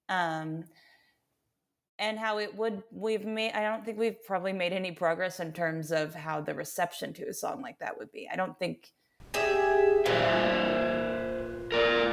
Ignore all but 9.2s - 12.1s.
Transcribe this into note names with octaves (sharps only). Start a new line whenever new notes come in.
G4 G#4 E5
A#2 B4 C5 E5
A#4 D5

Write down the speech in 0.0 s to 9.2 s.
Um, and how it would we've made i don't think we've probably made any progress in terms of how the reception to a song like that would be i don't think